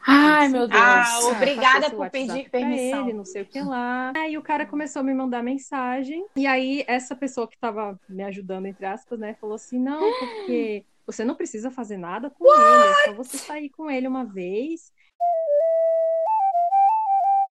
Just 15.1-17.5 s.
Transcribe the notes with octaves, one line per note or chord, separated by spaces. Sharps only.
F5
E5
D5
E5
A5
G5
F5
G5
A5
G5
F5
G5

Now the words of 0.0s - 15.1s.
Ai, meu Deus. Ah, obrigada por pedir permissão. Ele, não sei o que lá. Aí o cara começou a me mandar mensagem. E aí essa pessoa que tava me ajudando, entre aspas, né, falou assim: não, porque você não precisa fazer nada com What? ele. É só você sair com ele uma vez